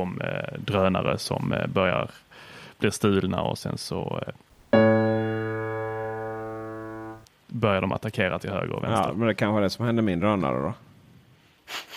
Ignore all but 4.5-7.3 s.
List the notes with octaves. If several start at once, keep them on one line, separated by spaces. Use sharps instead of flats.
A2 C#5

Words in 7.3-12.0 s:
börjar de attackera till höger och vänster. ja, men det kanske var det som hände min drönare då.